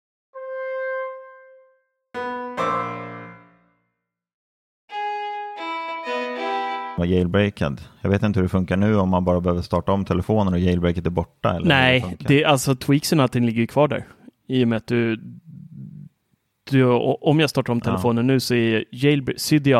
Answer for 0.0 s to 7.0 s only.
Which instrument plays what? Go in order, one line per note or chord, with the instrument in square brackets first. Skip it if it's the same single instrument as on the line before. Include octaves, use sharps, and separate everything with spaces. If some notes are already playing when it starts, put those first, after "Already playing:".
[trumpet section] C5
[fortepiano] B3
A#1 C5 C#5 E5 D6
[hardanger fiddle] G#4
E4
B3 D#5
E4 G4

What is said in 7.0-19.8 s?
var jailbreakad. Jag vet inte hur det funkar nu om man bara behöver starta om telefonen och jailbreaket är borta. Eller Nej, funkar. det, alltså tweaksen och allting ligger ju kvar där. I och med att du, du om jag startar om Ja. telefonen nu så är jailbreak, Cydia och